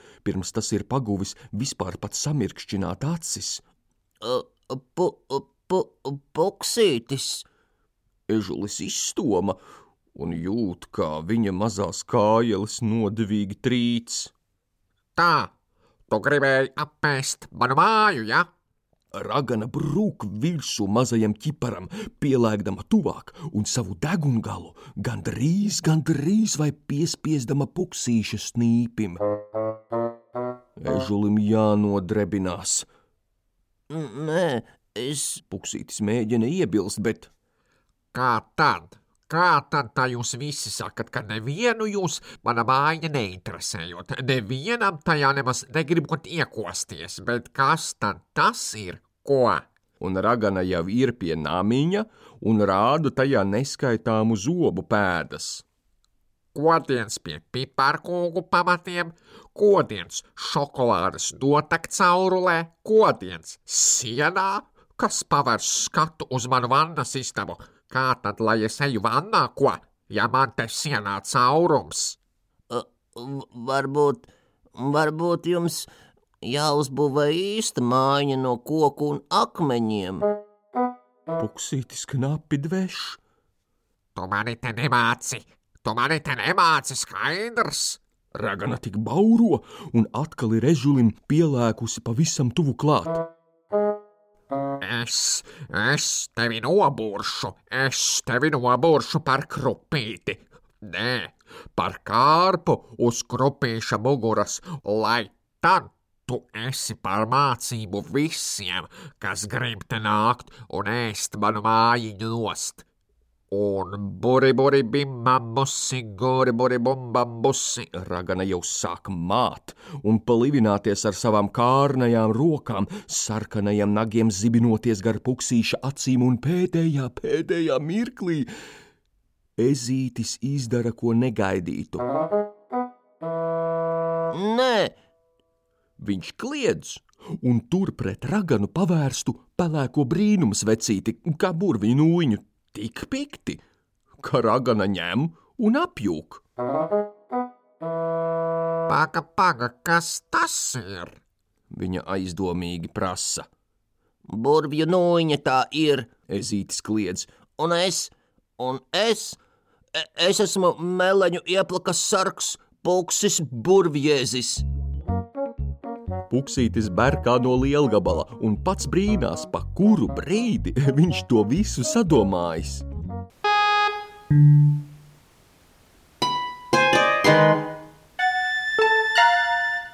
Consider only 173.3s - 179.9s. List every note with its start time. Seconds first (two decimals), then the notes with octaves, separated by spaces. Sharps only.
173.44 G#4
174.31 D3
176.22 B5
176.73 C5 G#5
176.93 D5 D#5
177.24 D#3 G#3 B4 C6
178.19 F#5 A6
178.79 A4 A5
179.15 F5 A#5 F#6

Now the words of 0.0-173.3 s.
pirms tas ir paguvis vispār pat samirkšķināt acis. Pu, pu, puksītis, Ežulis izstoma un jūt, kā viņa mazās kājeles nodevīgi trīc. Tā, tu gribēji apēst manu māju, ja? Ragana brūk virsū mazajam ķiparam, pielēgdama tuvāk un savu degungalu gandrīz, gandrīz vai piespiesdama puksīša snīpim. Ežulim jānodrebinās. nē, es, Puksītis mēģina iebilst, bet Kā tad? Kā tad tā jūs visi sakat, ka nevienu jūs mana māja neinteresējot, nevienam tajā nemaz negribot iekosties, bet kas tad tas ir? Ko? un ragana jau ir pie namiņa un rāda tajā neskaitāmu zobu pēdas. Kodiens pie piparkūku pamatiem, kodiens šokolādes notek caurulē, kodiens sienā, kas paver skatu uz manu vannas istabu. Kā tad, lai es eju vannā, ko, ja man te sienā caurums? v- varbūt, varbūt jums jāuzbūvē īsta mājiņa no koku un akmeņiem. Puksītis knapi dveš. Tu mani te nemāci, tu mani te nemāci skaidrs. Ragana tik bauro un atkal ir ežulim pielēkusi pavisam tuvu klāt. Es, es tevi nobūršu, es tevi nobūršu par krupīti. Nē, par kārpu uz krupīša muguras, lai tad tu esi par mācību visiem, kas grib te nākt un ēst manu mājiņu nost. Un buri, buri, bimbam, busi, guri, buri, bumbam, busi. Ragana jau sāk māt un palivināties ar savām kārnajām rokām, sarkanajiem nagiem zibinoties gar puksīša acīm un pēdējā, pēdējā mirklī ezītis izdara ko negaidītu. Nē, Viņš kliedz un tur pret raganu pavērstu pelēko brīnumu svecīti, kā burviņu nūjiņu, tik pikti, ka ragana ņem un apjūk. Paga, paga, kas tas ir? Viņa aizdomīgi prasa. burvju nūjiņa tā ir, Ezītis kliedz, un es, un es, e- es esmu meleņu ieplakas sargs, pulksis burvjēzis. Puksītis berkā no lielgabala un pats brīnās, pa kuru brīdi viņš to visu sadomājis.